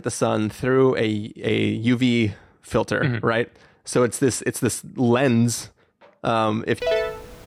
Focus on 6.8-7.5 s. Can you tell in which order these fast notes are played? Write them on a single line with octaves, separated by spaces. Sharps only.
B4 E5 A4 A5